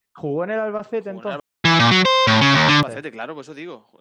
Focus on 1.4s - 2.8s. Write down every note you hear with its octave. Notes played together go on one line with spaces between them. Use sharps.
E3
A#2
F#3
C5
A2
C#3
D#2
D3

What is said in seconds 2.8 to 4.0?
Albacete, claro, por eso digo.